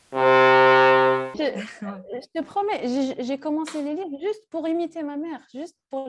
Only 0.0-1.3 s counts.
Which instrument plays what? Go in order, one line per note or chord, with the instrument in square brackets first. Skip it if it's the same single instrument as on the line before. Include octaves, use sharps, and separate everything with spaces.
[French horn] C3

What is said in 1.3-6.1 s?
Je, je, te promets, j'ai commencé les livres juste pour imiter ma mère, juste pour